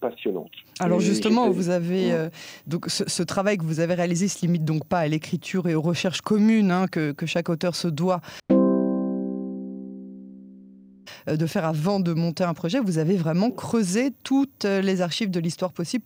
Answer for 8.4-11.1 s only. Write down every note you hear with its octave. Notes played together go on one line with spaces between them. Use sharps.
G3 C4 E4 C5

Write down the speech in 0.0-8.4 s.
passionnante. Alors justement, vous avez euh, donc ce, travail que vous avez réalisé se limite donc pas à l'écriture et aux recherches communes hein, que, que, chaque auteur se doit